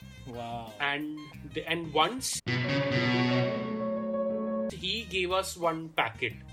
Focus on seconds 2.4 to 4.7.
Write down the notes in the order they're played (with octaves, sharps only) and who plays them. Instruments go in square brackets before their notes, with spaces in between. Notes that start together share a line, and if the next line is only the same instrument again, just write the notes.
[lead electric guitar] B2 [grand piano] F#3
[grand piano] C#5
[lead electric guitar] C#3
[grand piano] C#5
[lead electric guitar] B2
[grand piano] F#3
F#4
C#5
A3
A3
C#5
C#5
C#5
A3
C#5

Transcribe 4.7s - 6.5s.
he gave us one packet.